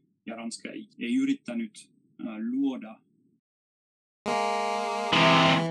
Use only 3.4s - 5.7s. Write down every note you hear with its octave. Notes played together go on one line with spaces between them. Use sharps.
G#3 A#3
C3 E3 G#3